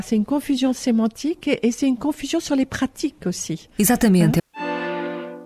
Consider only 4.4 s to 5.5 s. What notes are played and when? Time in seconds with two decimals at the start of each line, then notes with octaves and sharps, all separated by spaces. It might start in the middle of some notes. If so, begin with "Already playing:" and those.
4.57 F3 B3 D4 A5